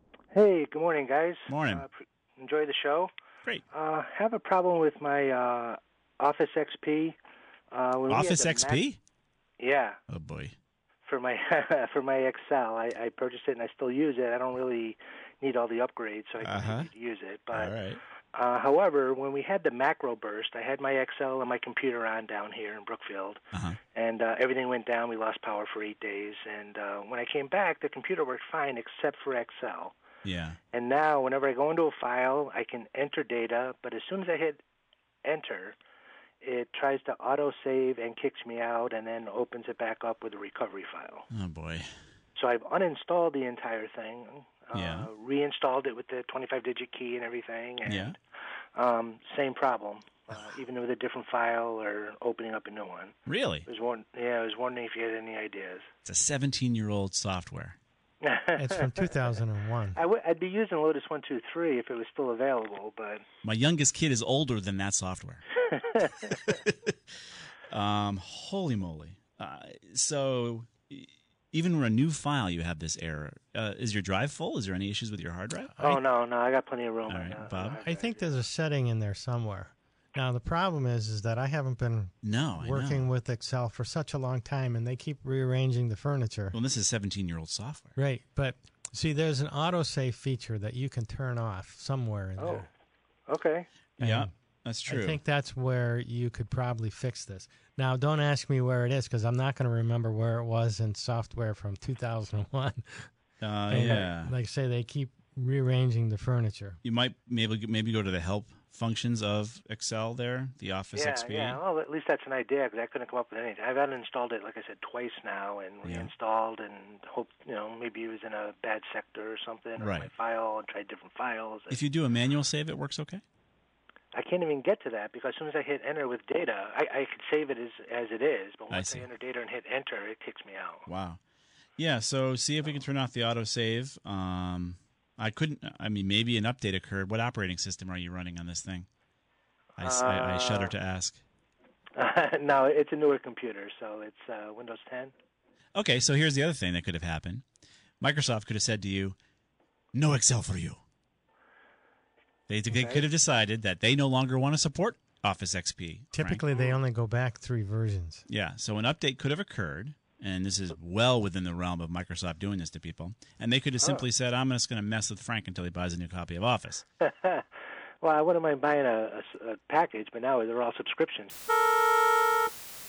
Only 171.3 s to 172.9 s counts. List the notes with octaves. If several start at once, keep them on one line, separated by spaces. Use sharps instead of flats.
A4 A#4